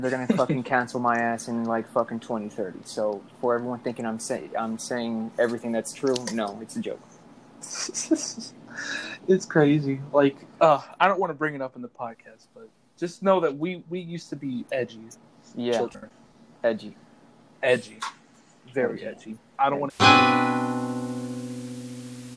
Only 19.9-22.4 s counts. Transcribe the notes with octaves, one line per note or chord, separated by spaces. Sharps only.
B2 C4 D4 B4 G#5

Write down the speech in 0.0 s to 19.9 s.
they're gonna fucking cancel my ass in like fucking 2030. So for everyone thinking I'm saying I'm saying everything that's true, no, it's a joke. it's crazy. Like, uh, I don't want to bring it up in the podcast, but just know that we we used to be edgy Yeah, children. edgy. Edgy, very Edgy. edgy. I don't want